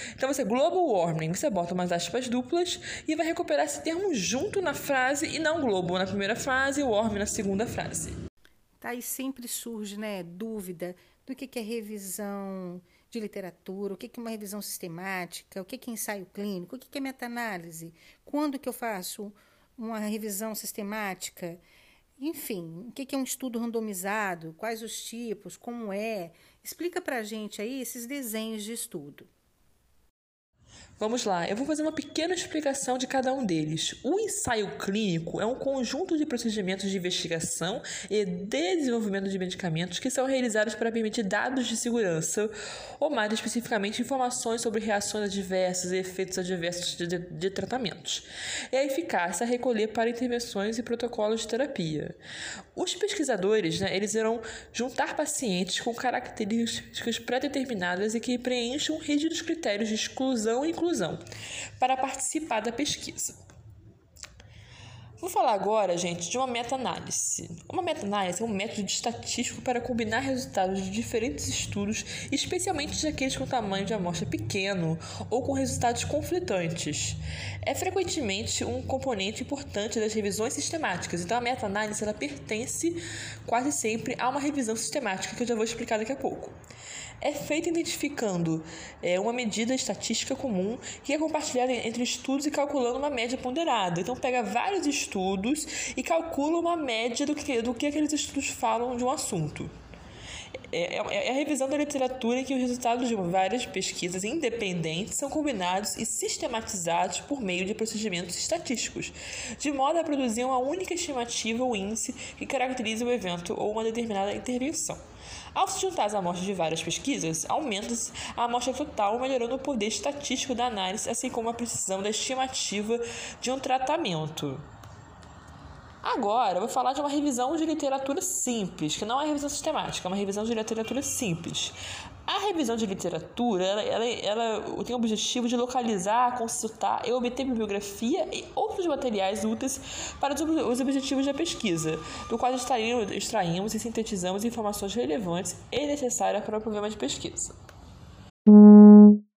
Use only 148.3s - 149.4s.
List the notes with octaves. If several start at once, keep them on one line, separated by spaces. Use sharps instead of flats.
G#3